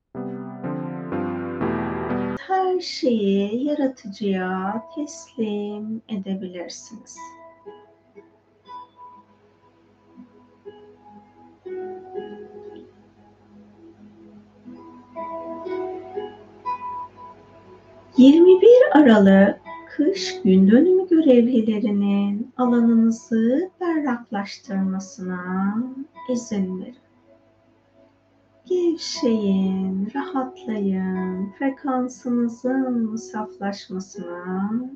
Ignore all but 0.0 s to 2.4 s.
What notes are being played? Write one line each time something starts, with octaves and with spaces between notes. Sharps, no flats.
C3 G3 B3
D3 F3 C4 F4
G2 F3 C4 F4
E2 B2 A3 E4 G4
B2 G3 B3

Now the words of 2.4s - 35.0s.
her şeyi yaratıcıya teslim edebilirsiniz. 21 Aralık kış gün dönümü görevlilerinin alanınızı berraklaştırmasına izin verin. Gevşeyin, rahatlayın, frekansınızın saflaşmasına